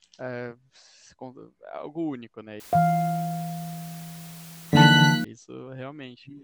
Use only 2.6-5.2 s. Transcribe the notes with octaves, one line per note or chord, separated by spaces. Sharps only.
E3 F5
D3 E3 F3 A#3 D#4 A5 F#6 B6